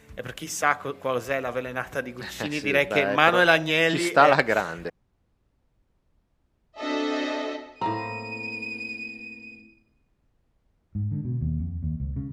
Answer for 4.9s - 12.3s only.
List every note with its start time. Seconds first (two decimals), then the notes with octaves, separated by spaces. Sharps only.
6.78 C4 D4 F#4 A4 D#5 E5
7.81 A2 A#3 C4 A#5 D#7
10.95 G#2
11.11 D3
11.25 B2
11.41 D#2
11.60 F2
11.83 D#2
12.00 C#2
12.16 C#3